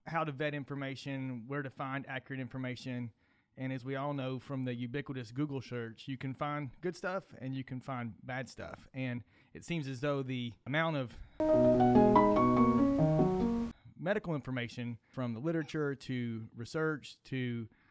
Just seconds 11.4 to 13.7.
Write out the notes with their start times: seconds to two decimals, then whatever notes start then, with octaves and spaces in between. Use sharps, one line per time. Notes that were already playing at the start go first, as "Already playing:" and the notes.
Already playing: D#4
11.49 B2 D#5
11.64 D#5
11.74 B2
11.80 F#5
11.95 G#3 G#5
12.16 D#4 B5
12.36 B2 C#6
12.57 A#3 C#6
12.78 C#4
12.98 D#3
13.19 F#3
13.40 A#3